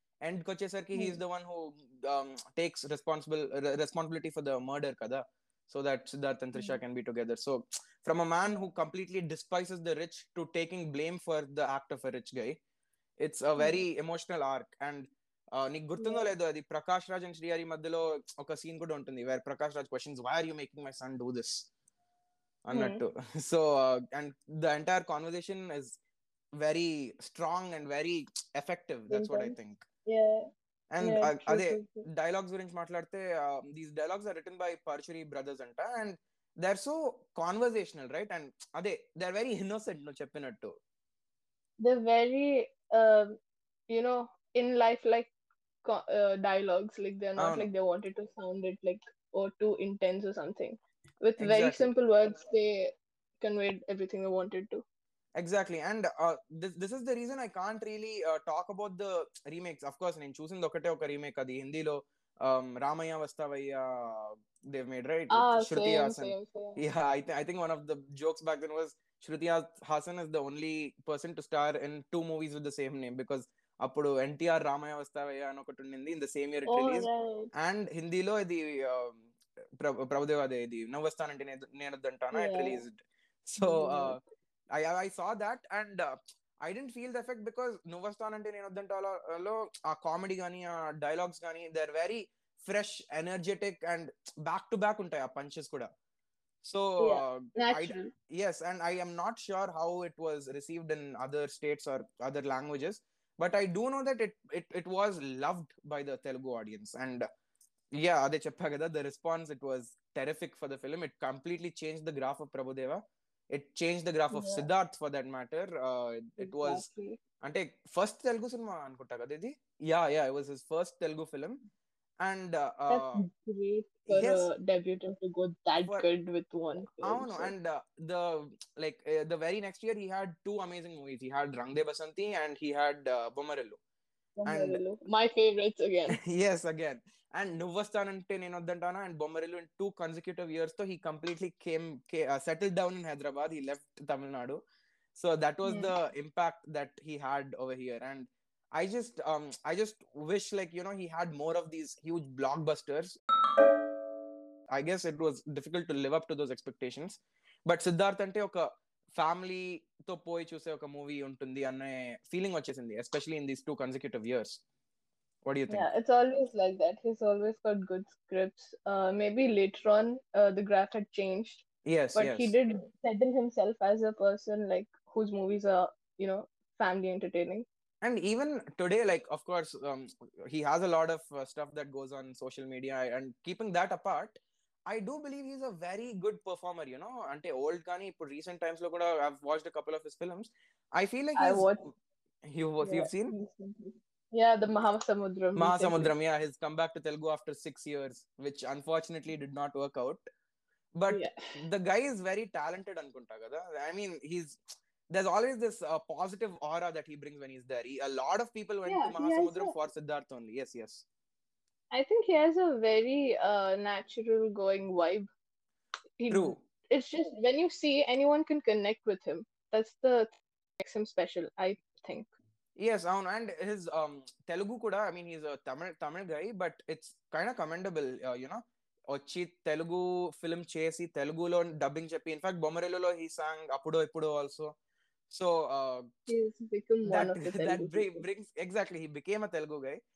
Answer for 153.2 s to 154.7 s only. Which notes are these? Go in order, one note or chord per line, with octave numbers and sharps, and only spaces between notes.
E6
D6
D4 A4 C#5 E5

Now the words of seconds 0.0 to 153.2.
end కి వచ్చేసరికి he's the one who takes responsible responsibility for the murder కదా so that Siddharth and Trisha can be together so from a man who completely డిస్పైసెస్ the rich to taking blame for the act of a rich guy it's a very emotional arc and నీకు గుర్తుందో Yeah. లేదో అది Prakash Raj and Srihari మధ్యలో ఒక scene కూడా ఉంటుంది where Prakash Raj questions why are you making my son do this I'm not that too. So and the entire conversation is very strong and very effective. That's what I think. Yeah. And yeah, uh, dialogues um, these dialogues are written by Paruchuri brothers and and they're so conversational, right? And are they they're very innocent, no chapin at They're very uh, you know, in life like uh, dialogues, like they're not like they wanted to sound it like or too intense or something with very simple words they conveyed everything they wanted to. Exactly. And uh, this, this is the reason i can't really uh, talk about the remakes. Of course in choosing the remake. of the hindi lo um, Ramaiya Vastavaiya they've made right? Ah, same. Same, same. yeah I, th- I think one of the jokes back then was shruti Haasan is the only person to star in two movies with the same name because అప్పుడు ఎన్టీఆర్ రామాయ వస్తావయ్య అని ఒకటి ఉండింది in the same year release and హిందీలో ఇది um, um, ప్ర- ప్రభుదేవ్ అదే ఇది నవ్వొస్తానంటే నేను నేను వద్దంటాను it Yeah. Released so Yeah. I I saw that and I didn't feel the effect because నువ్వొస్తానంటే నేను వద్దంటాలో ఆ కామెడీ కానీ ఆ డైలాగ్స్ కానీ they are very fresh energetic and back to back ఉంటాయి ఆ పంచెస్ కూడా so Yeah. natural yes and i am not sure how it was received in other states or other languages but i do know that it it, it was loved by the telugu yeah అదే చెప్పా కదా the response it was terrific for the film it completely change the graph of Prabhudeva it change the graph of Siddharth for that matter it was అంటే first Telugu సినిమా అనుకుంటా కదా ఇది? Yeah yeah it was his first Telugu film and అవును. And the like the very next year he had two amazing movies he had Rang De Basanti and he had Bommarillu my favourites again yes again. and నువ్వు వస్తానంటే నేను వద్దంటానా? And Bommarillu in two consecutive ఇయర్స్తో he completely came settle down in Hyderabad he left Tamil Nadu so that was the impact that he had over here and I just wish like you know he had more of these huge blockbusters.